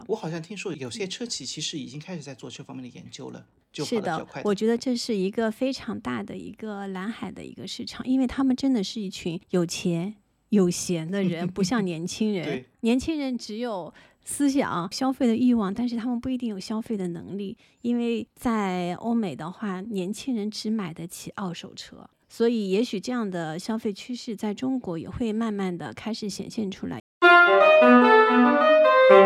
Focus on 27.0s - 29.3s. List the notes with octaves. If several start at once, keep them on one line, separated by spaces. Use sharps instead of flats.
F4
G3
D#5
B3
A4
B3
D4
D#5
C5
G3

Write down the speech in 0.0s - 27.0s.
我好像听说有些车企其实已经开始在做这方面的研究了。是的，我觉得这是一个非常大的一个蓝海的一个市场，因为他们真的是一群有钱有闲的人，不像年轻人。年轻人只有。思想消费的欲望，但是他们不一定有消费的能力，因为在欧美的话，年轻人只买得起二手车，所以也许这样的消费趋势在中国也会慢慢的开始显现出来。